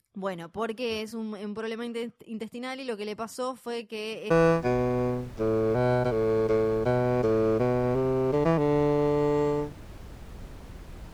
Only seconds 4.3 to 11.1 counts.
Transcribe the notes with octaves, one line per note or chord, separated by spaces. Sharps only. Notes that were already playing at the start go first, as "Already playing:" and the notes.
Already playing: E3
B2
A2
B2
B2
A2
A2
B2
A2
B2
C3
D3
E3
D3